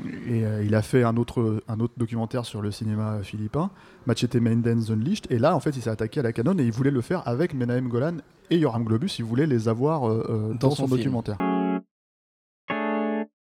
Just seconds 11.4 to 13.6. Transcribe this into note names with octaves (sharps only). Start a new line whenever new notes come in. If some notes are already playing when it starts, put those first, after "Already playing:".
Already playing: F#3 A3 C#4 G#4 C#5
A3 D4 G#4 C#5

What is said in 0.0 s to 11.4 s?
et euh, il a fait un autre, un autre documentaire sur le cinéma philippin, Machete Maidens Unleashed, et là en fait il s'est attaqué à la canon et il voulait le faire avec Menahem Golan et Yoram Globus, il voulait les avoir euh, dans, son, documentaire.